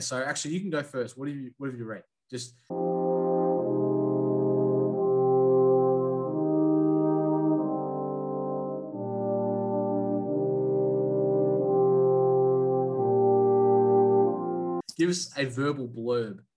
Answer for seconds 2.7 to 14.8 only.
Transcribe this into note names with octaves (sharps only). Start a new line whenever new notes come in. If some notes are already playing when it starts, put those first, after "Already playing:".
Already playing: F3 C4 D#4 G4
C3 F3 G#3 D#4
C3 F3 C4 G4
D#3 G#3 D#4 G4
D3 G3 C4 D#4
A#2 G3 D4
C3 D#3 G3 D4
C3 F3 C4 G4
A#2 G3 D4 G4
F3 C4 F4